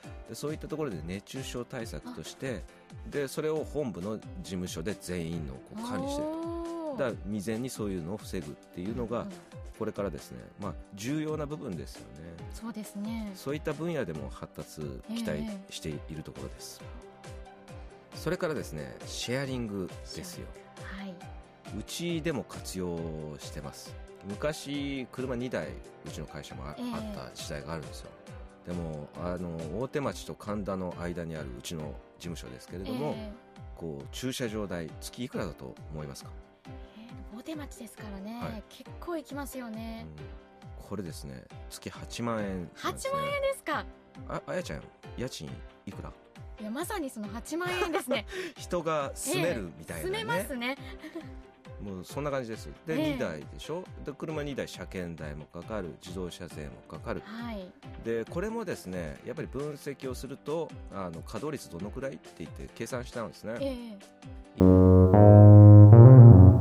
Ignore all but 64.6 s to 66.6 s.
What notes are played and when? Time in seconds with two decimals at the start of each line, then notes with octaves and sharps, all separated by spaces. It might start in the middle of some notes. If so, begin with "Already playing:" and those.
Already playing: F#2
65.13 G#2
65.92 A#2
66.05 C3
66.18 A#2
66.31 F#2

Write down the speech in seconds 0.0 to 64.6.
でそういったところで熱中症対策としてでそれを本部の事務所で全員のこう管理してるおー。だ未然にそういうのを防ぐっていうのがうん。これからですね、まあ、重要な部分ですよね。そうですね。そういった分野でも発達期待しているところです、それからですねシェアリングですよ。はいうちでも活用してます。昔車2台 うちの会社もあ,、ええ。あった時代があるんですよ。でもあの大手町と神田の間にあるうちの事務所ですけれども、えこう駐車場代月いくらだと思いますか、えええ大手町ですからね、はい。結構行きますようね、ん。これですね。月8万円ね、8万円ですか？ああやちゃん家賃いくら？いやまさにその8万円ですね。人が住めるみたいな住ね、めますねもうそんな感じです。で、ええ。2台でしょ？で車2台車検代もかかる自動車税もかかる。はい。でこれもですねやっぱり分析をするとあの稼働率どのくらいって言って計算したんですね。ええ。